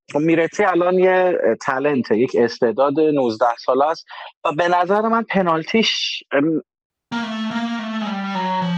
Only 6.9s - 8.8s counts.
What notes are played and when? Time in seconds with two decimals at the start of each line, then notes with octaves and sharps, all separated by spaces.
7.12 A#3
7.23 A3
7.51 A#3
7.79 A3
8.01 G#3
8.06 G3
8.35 F#3
8.62 F3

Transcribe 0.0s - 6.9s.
خب میرتی الان یه تلنته یک استعداد 19 ساله است و به نظر من پنالتیش